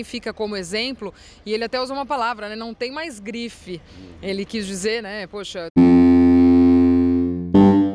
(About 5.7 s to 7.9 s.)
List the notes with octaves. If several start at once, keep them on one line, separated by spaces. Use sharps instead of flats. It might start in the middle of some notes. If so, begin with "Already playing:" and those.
F2
G2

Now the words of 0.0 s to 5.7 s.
fica como exemplo e ele até usa uma palavra, né? Não tem mais grife. Ele quis dizer, né? Poxa,